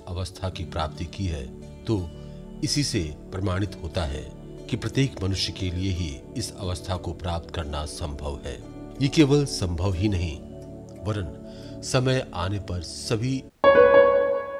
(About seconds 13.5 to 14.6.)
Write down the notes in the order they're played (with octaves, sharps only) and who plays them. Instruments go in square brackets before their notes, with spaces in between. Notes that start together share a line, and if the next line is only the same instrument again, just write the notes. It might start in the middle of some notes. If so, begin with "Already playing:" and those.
[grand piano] C#5
B4
C#5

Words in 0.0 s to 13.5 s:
अवस्था की प्राप्ति की है तो इसी से प्रमाणित होता है कि प्रत्येक मनुष्य के लिए ही इस अवस्था को प्राप्त करना संभव है। ये केवल संभव ही नहीं, वरन समय आने पर सभी